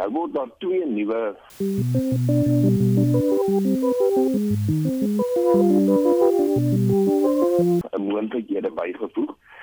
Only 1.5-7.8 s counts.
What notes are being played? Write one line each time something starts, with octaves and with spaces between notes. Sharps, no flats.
G3
B2
C4
B2
D4
B2
G3
B2
D4
B4
G4
G3
C4
B4
G4
C4
G#3
G#2
D#3
C4
G#3
B4
F4
G3
D4
B4
F4
G4
D4
B2
G3
G4
D4
C5
F4
F3